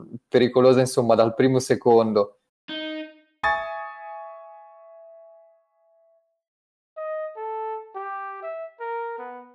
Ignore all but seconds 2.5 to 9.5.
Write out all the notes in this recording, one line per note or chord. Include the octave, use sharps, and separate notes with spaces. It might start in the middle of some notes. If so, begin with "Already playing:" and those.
D#4
E5 G#5 C#6 D#6 G#6 A6
D#5
A4
G4
E5
A#4
B3